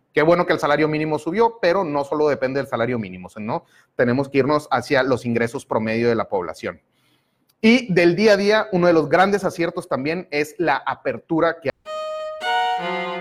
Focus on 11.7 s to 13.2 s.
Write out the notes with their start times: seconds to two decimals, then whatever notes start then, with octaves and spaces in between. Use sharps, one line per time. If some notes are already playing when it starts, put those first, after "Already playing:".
11.86 D#5
12.41 A#4 F#5
12.80 F3 F#3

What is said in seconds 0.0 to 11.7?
Qué bueno que el salario mínimo subió, pero no solo depende del salario mínimo, ¿no? Tenemos que irnos hacia los ingresos promedio de la población. Y del día a día, uno de los grandes aciertos también es la apertura que